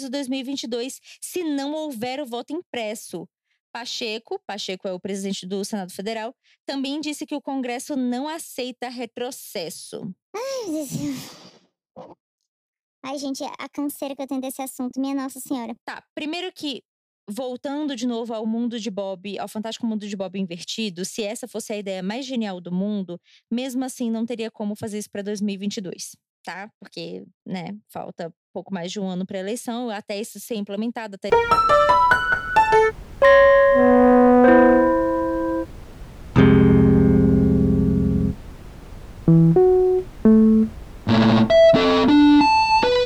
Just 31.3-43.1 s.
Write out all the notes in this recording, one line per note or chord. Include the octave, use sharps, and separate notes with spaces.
A#4
E6
D5
B5
F#6
F#6
A5
A4
C#5 C6 A#6
B3
E4 C5
C2 F2 C3 G#3
E3
F#4
A3
A#2 A3
E5
C4 A4
D4
A5
B4